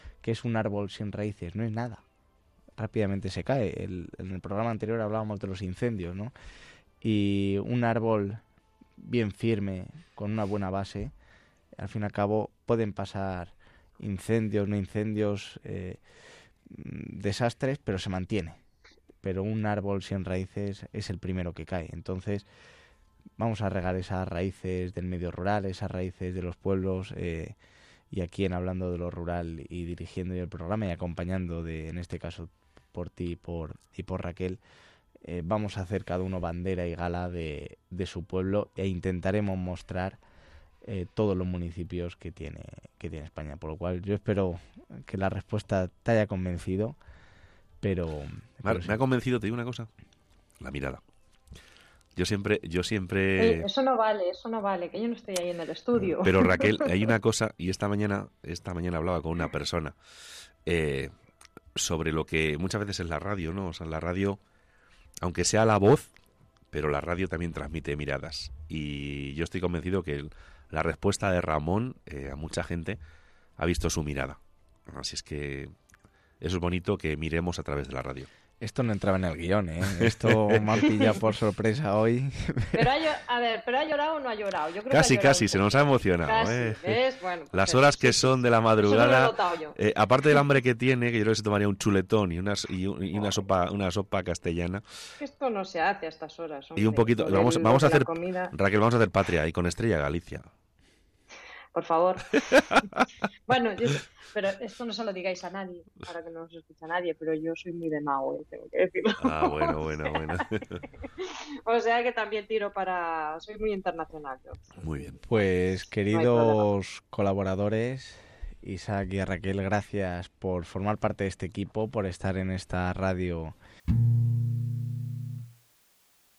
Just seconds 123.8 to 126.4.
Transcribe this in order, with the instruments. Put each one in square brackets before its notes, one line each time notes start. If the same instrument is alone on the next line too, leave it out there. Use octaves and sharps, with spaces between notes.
[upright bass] A#2 D3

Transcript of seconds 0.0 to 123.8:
Que es un árbol sin raíces? No es nada. Rápidamente se cae. El- en el programa anterior hablábamos de los incendios, ¿no? Y un árbol bien firme, con una buena base, al fin y al cabo pueden pasar incendios, no incendios, eh, desastres, pero se mantiene. Pero un árbol sin raíces es el primero que cae. Entonces, vamos a regar esas raíces del medio rural, esas raíces de los pueblos. eh, y aquí en hablando de lo rural y dirigiendo yo el programa y acompañando de, en este caso, por ti y por, y por Raquel, eh, vamos a hacer cada uno bandera y gala de, de su pueblo e intentaremos mostrar eh, todos los municipios que tiene, que tiene España. Por lo cual yo espero que la respuesta te haya convencido, pero... Me ha, pero sí. me ha convencido, te digo una cosa, la mirada. Yo siempre, yo siempre... eso no vale, eso no vale, que yo no estoy ahí en el estudio. Pero Raquel, hay una cosa, y esta mañana, esta mañana hablaba con una persona eh, sobre lo que muchas veces es la radio, ¿no? O sea, la radio, aunque sea la voz, pero la radio también transmite miradas. Y yo estoy convencido que el- la respuesta de Ramón eh, a mucha gente ha visto su mirada. Así es que eso es bonito que miremos a través de la radio. Esto no entraba en el guion, ¿eh? Esto me ha pillado por sorpresa hoy. Pero ha a ver, ¿pero ha llorado o no ha llorado? Yo creo Casi, que ha llorado casi, se nos ha emocionado. Casi, ¿eh? ¿ves? Bueno, pues Las horas que sí, son de la Eso no lo he madrugada, notado yo. eh, aparte del hambre que tiene, que yo creo que se tomaría un chuletón y una, y, un- y una sopa una sopa castellana Esto no se hace a estas horas. y un hombre. poquito, vamos, vamos a hacer, Raquel, vamos a hacer patria y con Estrella Galicia. Por favor. bueno, yo- pero esto no se lo digáis a nadie, para que no os escuche nadie, pero yo soy muy de mago, eh, tengo que decirlo. Ah, bueno, bueno, bueno. O sea que también tiro para... Soy muy internacional yo. Muy bien. Pues queridos colaboradores, Isaac y Raquel, gracias por formar parte de este equipo, por estar en esta radio